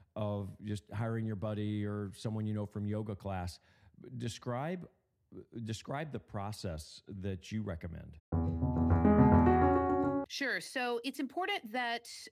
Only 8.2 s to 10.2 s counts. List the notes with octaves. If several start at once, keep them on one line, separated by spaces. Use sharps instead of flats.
E2
E2
B2
E2
E2
G#3
B2
E2
F#4
C#4
F#4
C#4
C#4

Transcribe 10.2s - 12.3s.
Sure. So it's important that